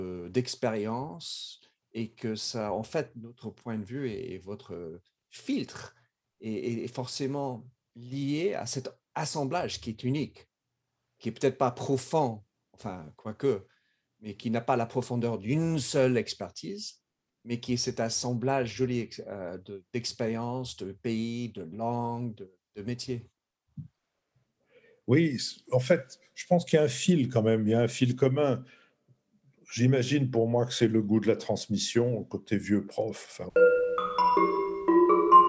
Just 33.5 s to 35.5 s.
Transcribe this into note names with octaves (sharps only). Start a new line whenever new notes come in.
B4
D#6
B5
G4
F4
G#4
C6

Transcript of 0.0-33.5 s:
d'expérience et que ça, en fait, notre point de vue et, votre filtre est, forcément lié à cet assemblage qui est unique, qui est peut-être pas profond, enfin, quoique, mais qui n'a pas la profondeur d'une seule expertise, mais qui est cet assemblage joli euh, d'expériences, de, pays, de langues, de métiers. Oui, en fait, je pense qu'il y a un fil quand même, il y a un fil commun. J'imagine pour moi que c'est le goût de la transmission, le côté vieux prof, enfin,